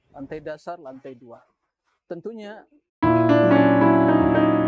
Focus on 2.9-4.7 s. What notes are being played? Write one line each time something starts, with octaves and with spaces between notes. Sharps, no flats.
A#2 E4
D4
F#3
C#4
D4
F#3 E4
D#4
A#2
D#4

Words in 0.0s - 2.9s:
lantai dasar, lantai dua. Tentunya